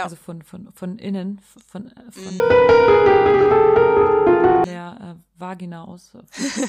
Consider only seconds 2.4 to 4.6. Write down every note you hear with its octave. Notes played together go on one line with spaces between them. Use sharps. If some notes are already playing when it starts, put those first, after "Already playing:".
Already playing: A#4 B4
B4
A#4
G#4
G4
G#4
G4
G#4
A4
A#4
G#4
A4
F4
F#4